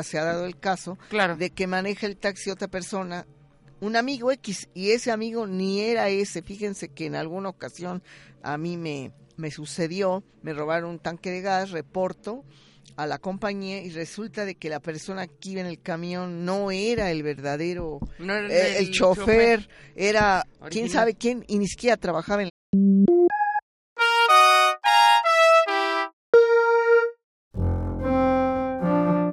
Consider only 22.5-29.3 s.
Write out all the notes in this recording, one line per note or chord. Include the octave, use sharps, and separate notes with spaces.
G3
F4
G#5
A#4
F#4 D#5 F#5 D#6
F5 G#5 A#5
E5
E4 G4
A#4
F1
C4
F3 D4